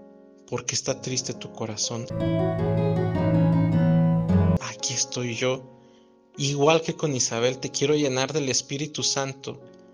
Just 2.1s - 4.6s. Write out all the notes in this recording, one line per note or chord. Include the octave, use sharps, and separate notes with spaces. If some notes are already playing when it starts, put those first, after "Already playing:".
Already playing: A2 E3
E4
F#4
A2 E3 G#4
G#4
F#4
A2 E3 D#4
C#4
D#4
A2 E3 B3
F#2 E3 G#3